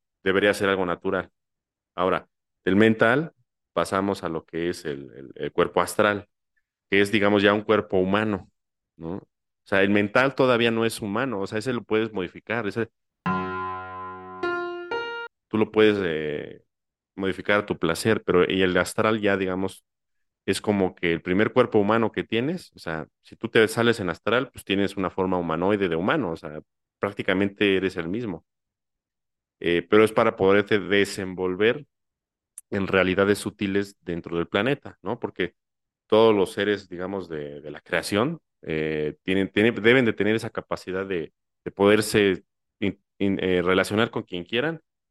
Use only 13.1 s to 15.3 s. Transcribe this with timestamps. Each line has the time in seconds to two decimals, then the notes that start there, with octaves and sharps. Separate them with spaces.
13.26 F#2
14.43 F4
14.91 A#4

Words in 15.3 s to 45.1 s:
tú lo puedes eh, modificar tu placer, pero y el astral ya, digamos, es como que el primer cuerpo humano que tienes, o sea, si tú te sales en astral, pues tienes una forma humanoide de humano, o sea, prácticamente eres el mismo, Eh, pero es para poderte desenvolver en realidades sutiles dentro del planeta, ¿no? Porque todos los seres, digamos, de, de la creación eh, tienen, tienen- deben de tener esa capacidad de, de poderse eh, relacionar con quien quieran